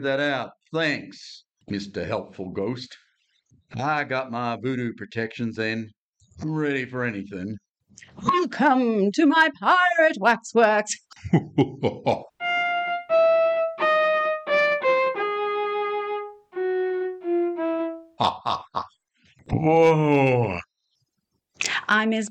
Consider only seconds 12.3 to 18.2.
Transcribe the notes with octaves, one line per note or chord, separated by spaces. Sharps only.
F5
E5
D#5
D5
C5
G#4
F#4
F4
E4